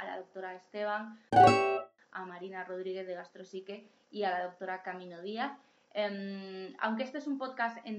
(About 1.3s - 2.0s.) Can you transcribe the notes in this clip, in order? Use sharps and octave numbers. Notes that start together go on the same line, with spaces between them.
G4 C#5 E5 F#5 G5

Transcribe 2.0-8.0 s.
a Marina Rodríguez de Gastrosique y a la doctora Camino Díaz. Em, aunque este es un podcast en